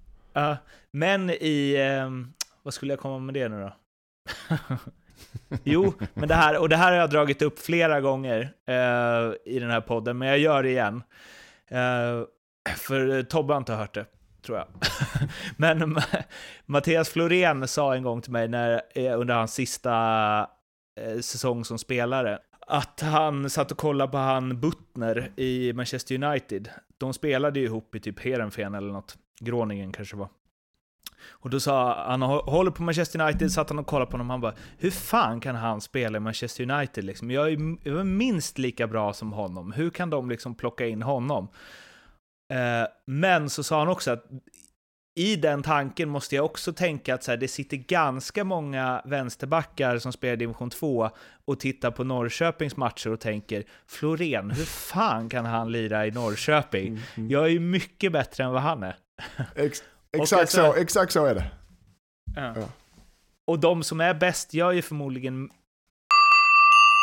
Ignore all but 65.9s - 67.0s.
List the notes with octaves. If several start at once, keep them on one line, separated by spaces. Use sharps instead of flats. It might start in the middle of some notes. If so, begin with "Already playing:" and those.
D6
D6
F7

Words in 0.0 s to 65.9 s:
Ja, men i... ehm, vad skulle jag komma med det nu då? jo, men det här, och det här har jag dragit upp flera gånger eh, i den här podden, men jag gör det igen. Eh, för Tobbe har inte hört det, tror jag. men Mattias Florén sa en gång till mig när, eh, under hans sista eh, säsong som spelare, att han satt och kollade på han Butner i Manchester United. De spelade ju ihop i typ Heerenveen eller något. Groningen kanske var. Och då sa han, han håller på Manchester United, satt han och kollade på honom, han bara Hur fan kan han spela i Manchester United liksom? Jag är, jag är minst lika bra som honom, hur kan de liksom plocka in honom? Eh, men så sa han också att i den tanken måste jag också tänka att så här, det sitter ganska många vänsterbackar som spelar division 2 och tittar på Norrköpings matcher och tänker Florén, hur fan kan han lira i Norrköping? Jag är ju mycket bättre än vad han är. Exakt, så, exakt så är det. Ja. Ja. Och de som är bäst gör ju förmodligen